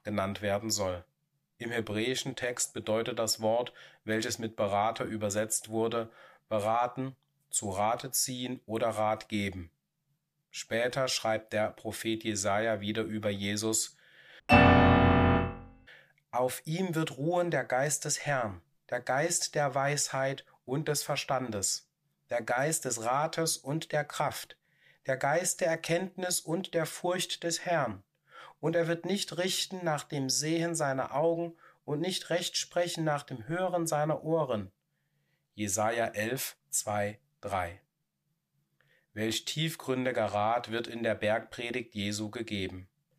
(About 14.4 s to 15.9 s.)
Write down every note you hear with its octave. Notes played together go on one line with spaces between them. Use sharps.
F1 F#2 B2 D5 F#5 E7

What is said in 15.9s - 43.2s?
auf ihm wird ruhen der Geist des Herrn, der Geist der Weisheit und des Verstandes, der Geist des Rates und der Kraft, der Geist der Erkenntnis und der Furcht des Herrn, und er wird nicht richten nach dem Sehen seiner Augen und nicht recht sprechen nach dem Hören seiner Ohren. Jesaja 11, 2, 3. Welch tiefgründiger Rat wird in der Bergpredigt Jesu gegeben.